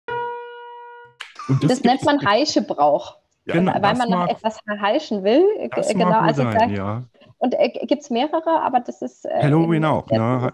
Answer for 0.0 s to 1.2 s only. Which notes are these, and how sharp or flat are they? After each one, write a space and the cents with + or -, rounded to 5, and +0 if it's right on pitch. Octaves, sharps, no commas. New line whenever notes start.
A#4 +45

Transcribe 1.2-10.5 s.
das, das nennt man Heischebrauch. Ja, genau, weil man nach etwas heischen will. genau, also sein, ja. Und äh, gibt es mehrere, aber das ist. Äh, Halloween auch, ne?